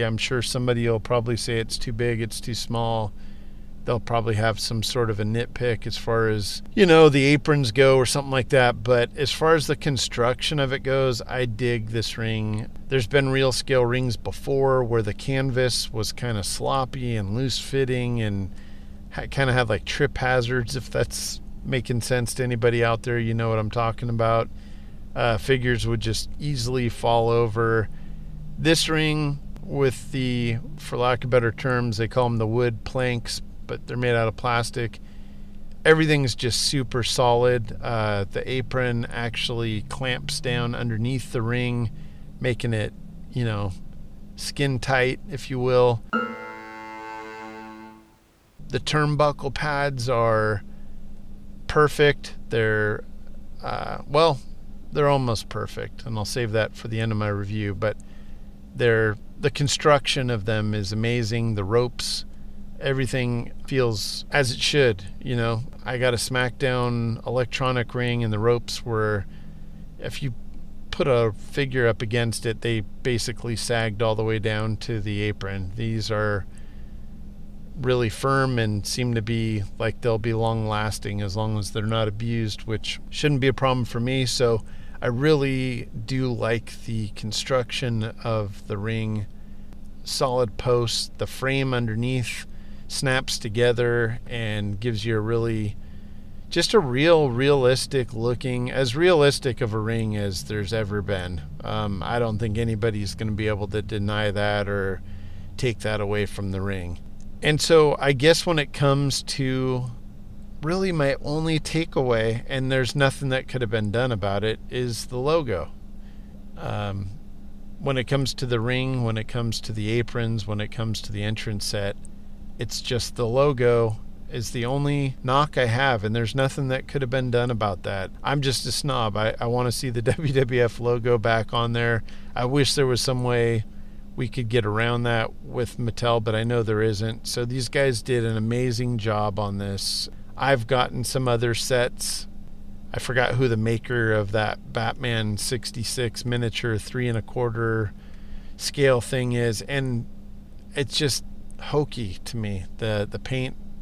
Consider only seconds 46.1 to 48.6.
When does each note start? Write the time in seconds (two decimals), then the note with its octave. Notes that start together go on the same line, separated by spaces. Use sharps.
46.13 A2 A3 A#3 B4 E6 F6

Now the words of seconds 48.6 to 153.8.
The turnbuckle pads are perfect. They're, uh, well, they're almost perfect, and I'll save that for the end of my review. But they're the construction of them is amazing. The ropes everything feels as it should. You know, I got a SmackDown electronic ring, and the ropes were, if you put a figure up against it, they basically sagged all the way down to the apron. These are really firm and seem to be like they'll be long lasting as long as they're not abused, which shouldn't be a problem for me. So I really do like the construction of the ring. Solid posts, the frame underneath snaps together and gives you a really just a real realistic looking as realistic of a ring as there's ever been. Um, i don't think anybody's going to be able to deny that or take that away from the ring. And so i guess when it comes to really my only takeaway and there's nothing that could have been done about it is the logo. Um, when it comes to the ring when it comes to the aprons when it comes to the entrance set it's just the logo is the only knock I have, and there's nothing that could have been done about that. I'm just a snob. I, I want to see the WWF logo back on there. I wish there was some way we could get around that with Mattel, but I know there isn't. So these guys did an amazing job on this. I've gotten some other sets. I forgot who the maker of that Batman 66 miniature three and a quarter scale thing is, and it's just hokey to me. The the paint